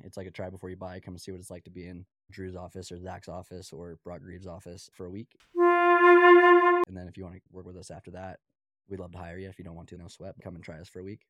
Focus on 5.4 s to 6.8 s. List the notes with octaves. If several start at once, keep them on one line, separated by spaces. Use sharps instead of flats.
F4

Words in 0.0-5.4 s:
It's like a try before you buy, come and see what it's like to be in Drew's office or Zach's office or Brock Greaves' office for a week.